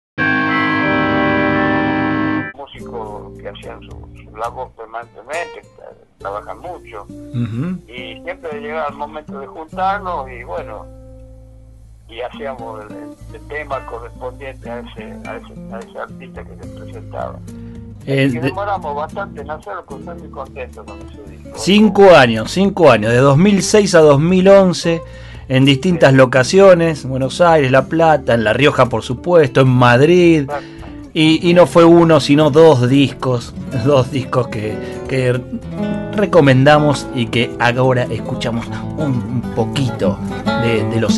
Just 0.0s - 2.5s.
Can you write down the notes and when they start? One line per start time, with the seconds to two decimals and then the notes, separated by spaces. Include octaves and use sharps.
0.18 D#3 C4 G6 G#6 D7
0.49 C6 E6 B6 F#7
0.82 D2 G3 D7
1.53 A6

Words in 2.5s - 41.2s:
músicos que hacían su, su labor permanentemente, trabajan mucho, y siempre llegaba el momento de juntarnos y bueno, y hacíamos el, tema correspondiente a ese, a ese, a ese artista que se presentaba. Eh, y demoramos bastante en hacerlo, pues estoy muy contento con ese disco. Cinco años, cinco años, de 2006 a 2011 en distintas locaciones, Buenos Aires, La Plata, en La Rioja por supuesto, en Madrid. Y, no fue uno, sino dos discos, dos discos que, recomendamos y que ahora escuchamos un, poquito de, de, los